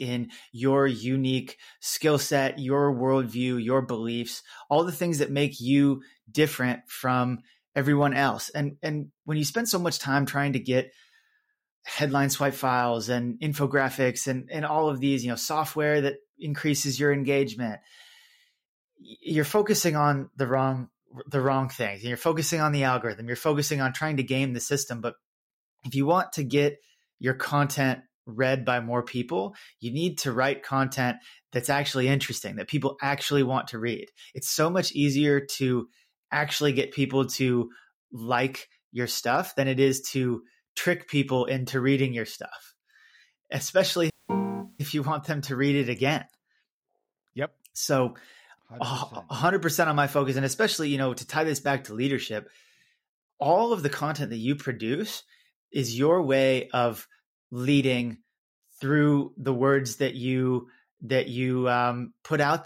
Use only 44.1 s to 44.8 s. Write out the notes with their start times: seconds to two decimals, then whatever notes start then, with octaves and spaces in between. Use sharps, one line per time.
44.29 A#2 G3 A#3 E4 A#4